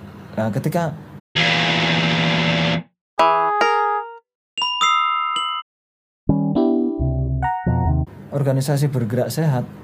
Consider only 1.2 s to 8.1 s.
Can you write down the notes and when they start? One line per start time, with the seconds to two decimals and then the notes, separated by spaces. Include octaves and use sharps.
1.36 E2 A#2
3.19 E3 G#4
3.61 A#4
4.58 B5 F7
4.81 D#6 E6 C7
5.36 F#7
6.29 D#3 G3 C#4
6.55 B3 D4 E4 G4
6.99 C#2 C3
7.43 F#5 A#5
7.66 F2 B2 F3
7.85 D#2 C3 D#3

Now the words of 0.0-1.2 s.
Nah, ketika